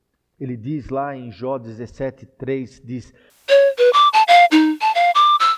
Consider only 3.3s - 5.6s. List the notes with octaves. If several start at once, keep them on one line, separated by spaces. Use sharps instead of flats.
C#5
B4
D6
A5
F5
D#4
A5
F5
D6
E6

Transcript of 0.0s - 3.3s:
Ele diz lá em Jó 17:3 diz: